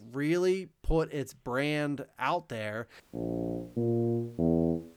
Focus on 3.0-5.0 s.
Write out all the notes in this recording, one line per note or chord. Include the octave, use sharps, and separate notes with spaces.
A#1
A#2
E2